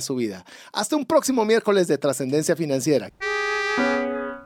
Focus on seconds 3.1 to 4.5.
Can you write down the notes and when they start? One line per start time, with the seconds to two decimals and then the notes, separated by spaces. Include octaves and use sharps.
3.22 G4 G#4
3.77 B3 C#4